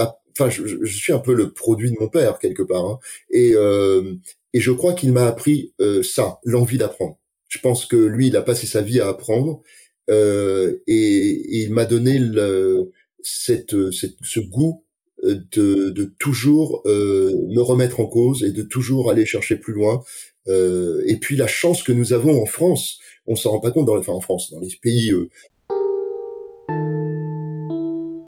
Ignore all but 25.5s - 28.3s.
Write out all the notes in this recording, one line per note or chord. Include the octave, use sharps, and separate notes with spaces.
G4 G#4 A#4
D#3 F4 A4 A5
E4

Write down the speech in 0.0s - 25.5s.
Enfin, je, je, suis un peu le produit de mon père quelque part. Hein. Et euh, et je crois qu'il m'a appris ça, l'envie d'apprendre. Je pense que lui, il a passé sa vie à apprendre et, et, il m'a donné le, cette, cette, ce goût de, de toujours euh, me remettre en cause et de toujours aller chercher plus loin. Euh, et puis la chance que nous avons en France, on s'en rend pas compte dans, enfin en France, dans les pays, euh,